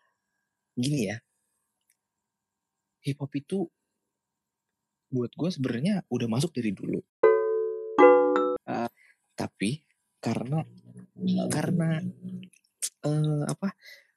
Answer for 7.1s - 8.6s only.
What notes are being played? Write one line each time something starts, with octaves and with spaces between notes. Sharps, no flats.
F#4 A4 C#5
D4 F#4 B4 D6
E6